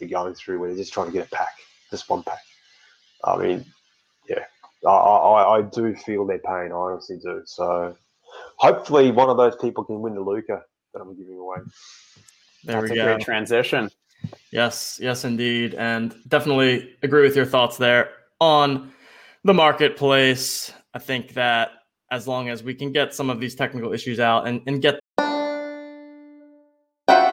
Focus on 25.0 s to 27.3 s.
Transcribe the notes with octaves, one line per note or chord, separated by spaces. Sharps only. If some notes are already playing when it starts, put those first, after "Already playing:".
D4
F4 F#4 E5 F#5 G5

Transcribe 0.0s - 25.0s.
are going through where they're just trying to get a pack, just one pack. I mean, yeah, I, I, I do feel their pain. I honestly do. So hopefully, one of those people can win the Luka that I'm giving away. There That's we go. great transition. Yes, yes, indeed. And definitely agree with your thoughts there on the marketplace. I think that as long as we can get some of these technical issues out and, and get